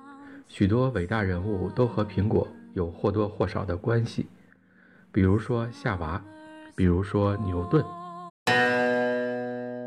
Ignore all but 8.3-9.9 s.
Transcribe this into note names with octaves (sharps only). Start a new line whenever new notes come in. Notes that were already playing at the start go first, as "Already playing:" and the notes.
B2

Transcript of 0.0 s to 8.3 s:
许多伟大人物都和苹果。有或多或少的关系，比如说夏娃，比如说牛顿，